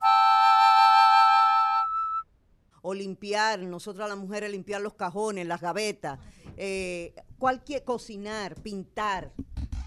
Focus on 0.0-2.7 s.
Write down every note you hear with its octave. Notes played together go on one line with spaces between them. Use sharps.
G5 A5 E6